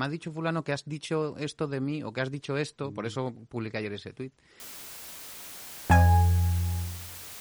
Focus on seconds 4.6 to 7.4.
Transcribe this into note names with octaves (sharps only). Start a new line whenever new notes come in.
F2 G#5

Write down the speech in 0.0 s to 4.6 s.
me has dicho fulano que has dicho esto de mí, o que has dicho esto, Mm. por eso publiqué ayer ese tuit,